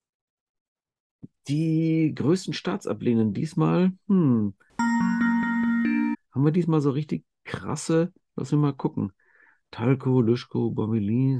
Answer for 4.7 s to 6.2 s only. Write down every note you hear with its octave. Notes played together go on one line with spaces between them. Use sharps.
A#3 A#5
F#3
A#3
A#3
A#3
D4